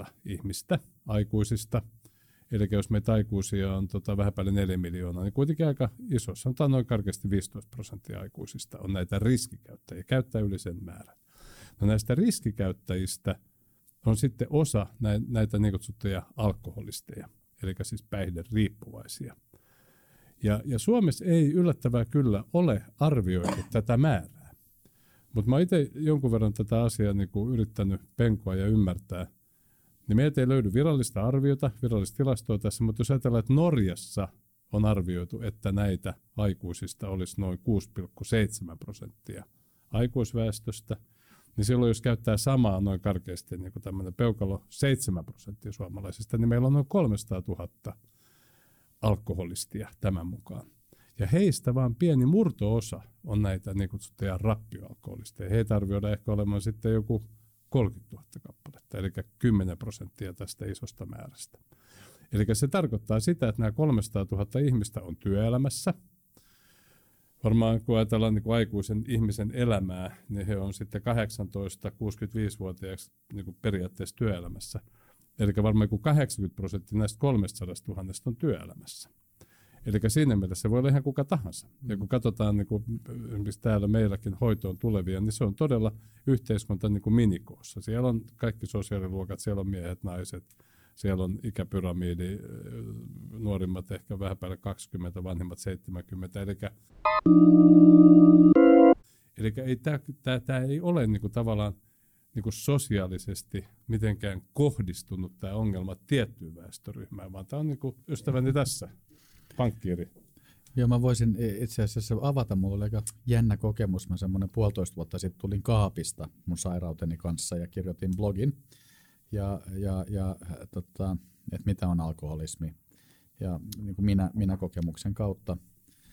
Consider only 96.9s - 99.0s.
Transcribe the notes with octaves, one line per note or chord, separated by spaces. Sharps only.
D#5 A5 B5 C6 D#6
F3 D4 D#4
C#4 E4 B4 C5 F5